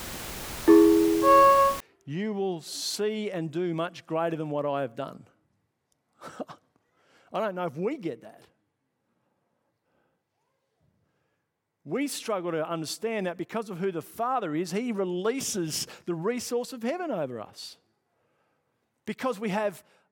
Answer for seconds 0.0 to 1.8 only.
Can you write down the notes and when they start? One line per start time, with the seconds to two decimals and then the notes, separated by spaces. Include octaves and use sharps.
0.68 E4 G#4
1.24 C#5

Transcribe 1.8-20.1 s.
you will see and do much greater than what I have done. I don't know if we get that. We struggle to understand that because of who the Father is, He releases the resource of heaven over us because we have